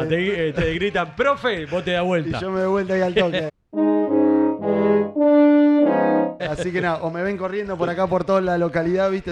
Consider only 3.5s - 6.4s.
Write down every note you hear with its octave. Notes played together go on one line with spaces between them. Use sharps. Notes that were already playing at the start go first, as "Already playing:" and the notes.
G#3 D#4
G#2 C#4 D#4
G2 E3 G#3
D4
F3 G#3 B3 C#4 D#4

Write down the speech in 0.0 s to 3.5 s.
Ah, Te, eh, te gritan, profe, vos te das Y vuelta. yo me doy vuelta ahí al toque.